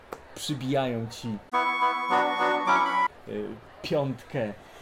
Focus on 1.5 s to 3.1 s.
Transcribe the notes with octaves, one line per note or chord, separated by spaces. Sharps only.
B3 E4 C#6
B3 E4
F#3 B3 D4 F#4
F#3 B3 D4 F#4
F#3 C#4 E4 D6
C#6
B5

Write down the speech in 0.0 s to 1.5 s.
przybijają ci